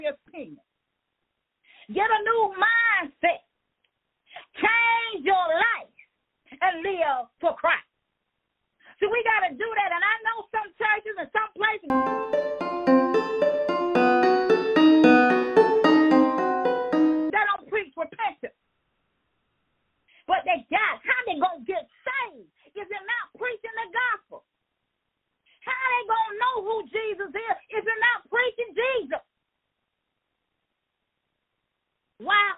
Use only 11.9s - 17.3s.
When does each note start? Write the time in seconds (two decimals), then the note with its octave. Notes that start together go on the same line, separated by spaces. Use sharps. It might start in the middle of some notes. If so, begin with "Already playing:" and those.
Already playing: C4
12.06 A4
12.33 D5
12.61 F4
12.87 C4
13.14 A4
13.42 D5
13.69 F4
13.95 B3
14.23 F#4
14.50 A4
14.76 D#4
15.04 B3
15.30 F#4
15.57 A4
15.84 D#4
16.11 C4
16.38 F#4
16.65 B4
16.93 D#4